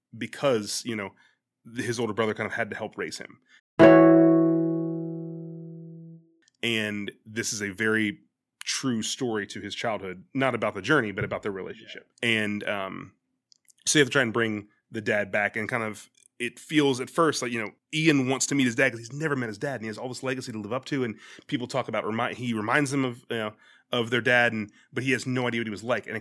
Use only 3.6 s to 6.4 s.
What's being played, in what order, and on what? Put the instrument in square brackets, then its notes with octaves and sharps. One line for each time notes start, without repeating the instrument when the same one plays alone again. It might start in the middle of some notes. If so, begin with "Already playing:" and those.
[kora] E3 F#4 C#5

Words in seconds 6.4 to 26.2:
And this is a very true story to his childhood, not about the journey, but about their relationship. And um, so you have to try and bring the dad back and kind of it feels at first like you know Ian wants to meet his dad because he's never met his dad and he has all this legacy to live up to and people talk about remind he reminds them of you know of their dad and but he has no idea what he was like and it